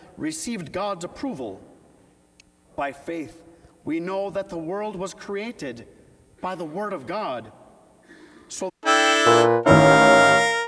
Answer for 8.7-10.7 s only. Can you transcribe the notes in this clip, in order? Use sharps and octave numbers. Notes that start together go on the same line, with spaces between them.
D4 E4 A4 G5
A#2 B4
A1 D#3 C#4 E4 A#4 F5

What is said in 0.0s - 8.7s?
received God's approval. By faith, we know that the world was created by the Word of God, so